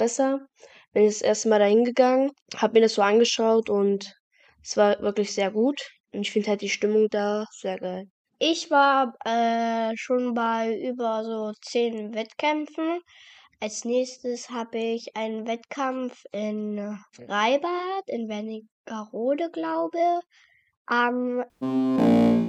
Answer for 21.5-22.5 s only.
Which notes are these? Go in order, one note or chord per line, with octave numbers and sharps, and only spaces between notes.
C3
A#1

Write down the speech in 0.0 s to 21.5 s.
besser. Bin das erste Mal da hingegangen, hab mir das so angeschaut und es war wirklich sehr gut. Und ich finde halt die Stimmung da sehr geil. Ich war äh, schon bei über so zehn Wettkämpfen. Als nächstes habe ich einen Wettkampf in Freibad in Wernigerode, glaube am